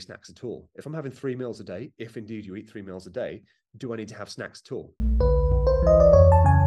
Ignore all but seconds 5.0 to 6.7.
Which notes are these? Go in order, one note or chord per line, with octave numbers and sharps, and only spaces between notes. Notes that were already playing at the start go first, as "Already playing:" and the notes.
Already playing: A#1 A3
D2 B4
D2
C5
E3 D#5
D5
F2 C#5
A5
C#3 G#5